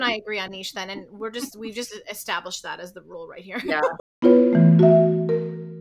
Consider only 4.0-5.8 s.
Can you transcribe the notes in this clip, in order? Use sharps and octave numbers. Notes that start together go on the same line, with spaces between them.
B3 E4 F4 B4 C#5
E3 A3
F#4 E5
A#4